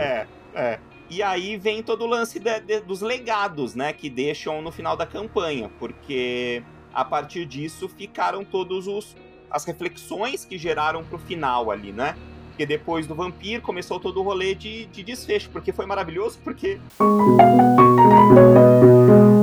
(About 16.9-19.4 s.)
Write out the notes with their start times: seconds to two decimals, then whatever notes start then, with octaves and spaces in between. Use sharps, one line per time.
17.00 G#3 C#6
17.19 B5
17.26 B2
17.39 F5
17.53 B3
17.59 F#5
17.78 B2 C#6
17.98 A#5
18.04 G#3
18.11 A#5
18.17 B5
18.30 B2
18.36 C#5
18.55 B3 D#5
18.82 B2
19.08 G#3